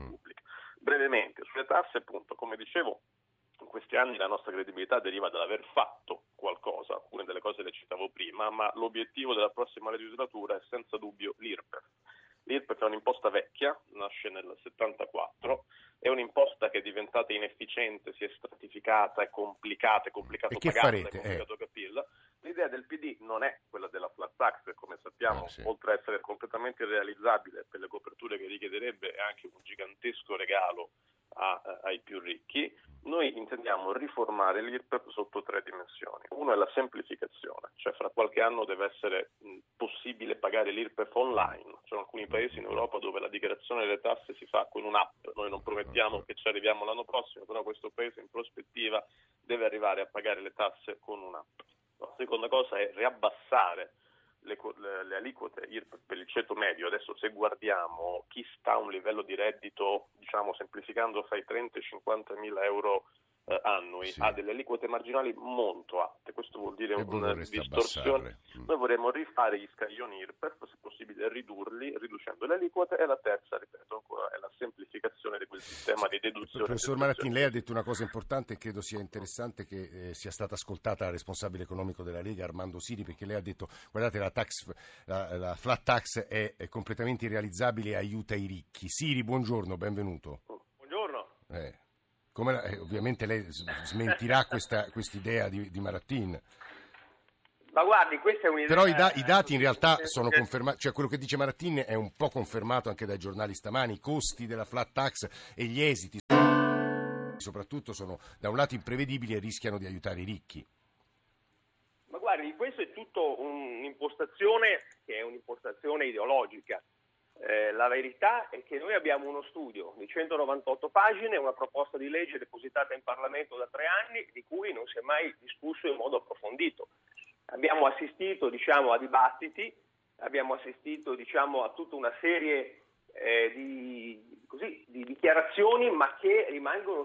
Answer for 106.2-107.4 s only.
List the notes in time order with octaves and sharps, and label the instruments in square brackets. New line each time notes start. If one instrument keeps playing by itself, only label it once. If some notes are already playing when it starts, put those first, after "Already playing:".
[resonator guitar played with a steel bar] C#3 A3 B3 D4 C5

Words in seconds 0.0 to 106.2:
Repubblica. Brevemente, sulle tasse appunto, come dicevo, in questi anni la nostra credibilità deriva dall'aver fatto qualcosa, alcune delle cose le citavo prima, ma l'obiettivo della prossima legislatura è senza dubbio l'IRPEF. L'IRPEF è un'imposta vecchia, nasce nel 74, è un'imposta che è diventata inefficiente, si è stratificata, è complicata, è complicato pagarla, è complicato eh. capirla. L'idea del PD non è quella della flat tax, che come sappiamo, eh, sì. oltre ad essere completamente irrealizzabile per le coperture che richiederebbe, è anche un gigantesco regalo a, eh, ai più ricchi, noi intendiamo riformare l'IRPEF sotto tre dimensioni. Uno è la semplificazione, cioè fra qualche anno deve essere possibile pagare l'IRPEF online. Ci sono alcuni paesi in Europa dove la dichiarazione delle tasse si fa con un'app. Noi non promettiamo che ci arriviamo l'anno prossimo, però questo paese in prospettiva deve arrivare a pagare le tasse con un'app. La seconda cosa è riabbassare le, le, le, aliquote per il ceto medio, adesso se guardiamo chi sta a un livello di reddito, diciamo semplificando, fra i 30 e i 50 mila euro eh, annui sì. ha delle aliquote marginali molto alte, questo vuol dire e una distorsione. Mm. Noi vorremmo rifare gli scaglioni IRPEF, se possibile ridurli, riducendo le aliquote e la terza, ripeto ancora, è la semplificazione di quel sistema di deduzione. Professor Marattin, lei ha detto una cosa importante e credo sia interessante che eh, sia stata ascoltata la responsabile economico della Lega, Armando Siri, perché lei ha detto guardate la, tax, la, la flat tax è, è, completamente irrealizzabile e aiuta i ricchi. Siri, buongiorno, benvenuto. Buongiorno. Eh. Come, eh, ovviamente lei smentirà questa idea di, di Marattin. Ma guardi, questa è un'idea... Però i, da, i dati in realtà sono confermati, cioè quello che dice Marattin è un po' confermato anche dai giornali stamani, i costi della flat tax e gli esiti